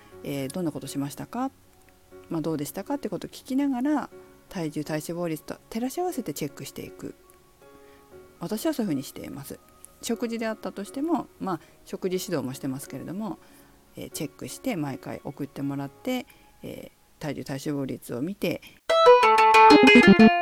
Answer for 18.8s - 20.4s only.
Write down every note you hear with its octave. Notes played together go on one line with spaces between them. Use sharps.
E5
B4
A3
A3
A3
D4 G#4
C4
G#4
B3
G3 F4
A3 F4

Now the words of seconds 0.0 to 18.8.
えー、どんなことしましたか、まあ、どうでしたかってことを聞きながら体重体脂肪率と照らし合わせてチェックしていく。私はそういうふうにしています。食事であったとしてもまあ食事指導もしてますけれども、えー、チェックして毎回送ってもらって、えー、体重体脂肪率を見て